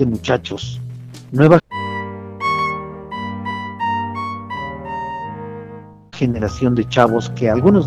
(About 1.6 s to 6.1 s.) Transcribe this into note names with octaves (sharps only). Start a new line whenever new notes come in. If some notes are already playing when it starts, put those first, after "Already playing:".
G2 G3 A#3 B5
D#2 D#3 G3 A#3 C#6
G2 G3 A#3 B5
B5
G2 G3 A#3 A#5
C#6
D#2 C#3 G3 B5
A#5
G#2 D#3 A#3